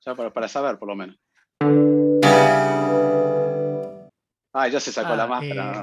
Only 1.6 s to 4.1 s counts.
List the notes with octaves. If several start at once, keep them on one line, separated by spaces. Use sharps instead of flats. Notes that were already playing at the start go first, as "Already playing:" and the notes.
D3 B4
C#3 G3 B3 E4